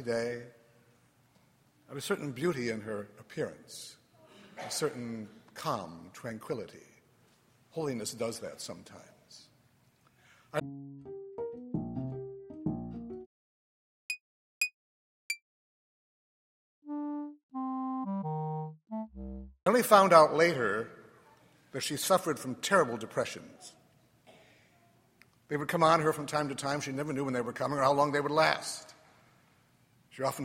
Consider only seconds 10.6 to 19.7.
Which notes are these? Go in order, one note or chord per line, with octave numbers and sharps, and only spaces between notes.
C#3
G4
A#4
B3
A#1
C3
G4
D#4
A#1
A#3
F#4
D#7
D#7
D7
D4
C4
G3
D#3
A3
C2